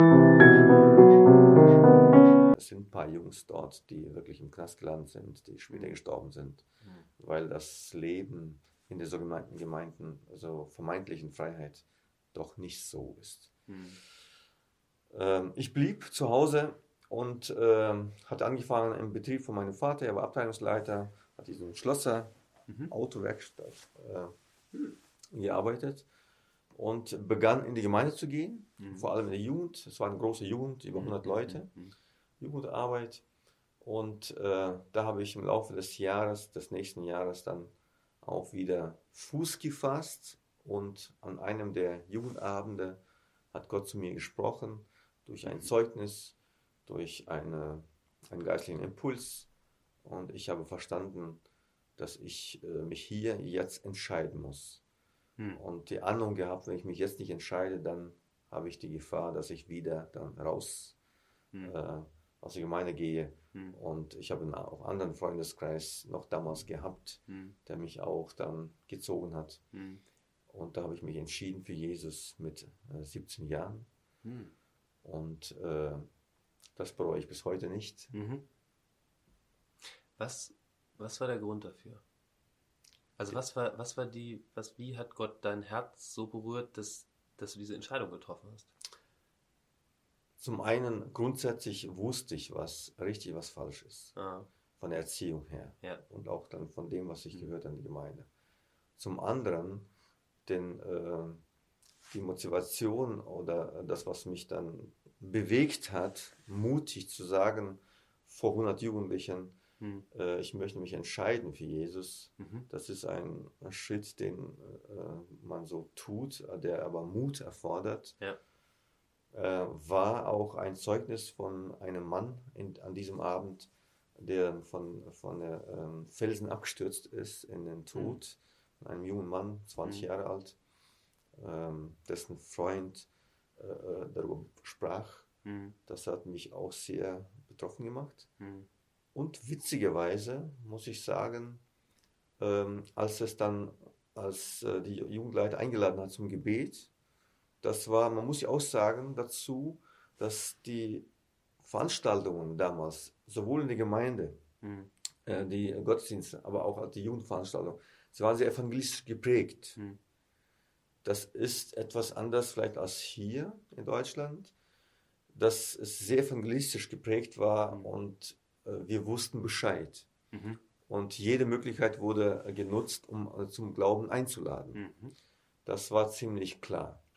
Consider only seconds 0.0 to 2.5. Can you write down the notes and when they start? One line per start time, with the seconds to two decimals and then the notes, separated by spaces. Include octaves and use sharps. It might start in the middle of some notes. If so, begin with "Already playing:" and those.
Already playing: E3 A6
0.11 C3
0.40 B2 G#6
0.69 B3
0.98 F#3
1.26 C3
1.56 D#3
1.84 B3
2.13 C#4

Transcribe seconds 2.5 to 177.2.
Es sind ein paar Jungs dort, die wirklich im Knast gelandet sind, die später mhm. gestorben sind, mhm. weil das Leben in der sogenannten Gemeinden, also vermeintlichen Freiheit, doch nicht so ist. Mhm. Ähm, ich blieb zu Hause und äh, hatte angefangen im Betrieb von meinem Vater, er war Abteilungsleiter, hat diesen Schlosser, mhm. Autowerkstatt äh, gearbeitet und begann in die Gemeinde zu gehen, mhm. vor allem in der Jugend. Es war eine große Jugend, über 100 mhm. Leute, mhm. Jugendarbeit. Und äh, da habe ich im Laufe des Jahres, des nächsten Jahres dann auch wieder Fuß gefasst und an einem der Jugendabende hat Gott zu mir gesprochen durch ein Zeugnis, durch eine, einen geistlichen Impuls. Und ich habe verstanden, dass ich äh, mich hier jetzt entscheiden muss. Hm. Und die Ahnung gehabt, wenn ich mich jetzt nicht entscheide, dann habe ich die Gefahr, dass ich wieder dann raus hm. äh, aus der Gemeinde gehe. Hm. Und ich habe auch einen anderen Freundeskreis noch damals gehabt, hm. der mich auch dann gezogen hat. Hm. Und da habe ich mich entschieden für Jesus mit äh, 17 Jahren. Und äh, das bereue ich bis heute nicht. Mhm. Was, was war der Grund dafür? Also was war, was war die, was, wie hat Gott dein Herz so berührt, dass, dass du diese Entscheidung getroffen hast? Zum einen grundsätzlich wusste ich, was richtig, was falsch ist. Ah. Von der Erziehung her. Ja. Und auch dann von dem, was ich mhm. gehört an die Gemeinde. Zum anderen, denn äh, die Motivation oder das, was mich dann bewegt hat, mutig zu sagen, vor 100 Jugendlichen, mhm. äh, ich möchte mich entscheiden für Jesus. Mhm. Das ist ein, Schritt, den äh, man so tut, der aber Mut erfordert. Ja. Äh, war auch ein Zeugnis von einem Mann in, an diesem Abend, der von, von der ähm, Felsen abgestürzt ist in den Tod. Mhm. Einem jungen Mann, 20 mhm. Jahre alt ähm, dessen Freund äh, äh, darüber sprach. Mhm. Das hat mich auch sehr betroffen gemacht. Mhm. Und witzigerweise muss ich sagen, ähm, als es dann, als äh, die Jugendleiter eingeladen hat zum Gebet, das war, man muss ja auch sagen dazu, dass die Veranstaltungen damals, sowohl in der Gemeinde, mhm. äh, die Gottesdienste, aber auch die Jugendveranstaltungen, sie waren sehr evangelistisch geprägt. Mhm. Das ist etwas anders vielleicht als hier in Deutschland, dass es sehr evangelistisch geprägt war mhm. und wir wussten Bescheid. Mhm. Und jede Möglichkeit wurde genutzt, um äh, zum Glauben einzuladen. Mhm. Das war ziemlich klar.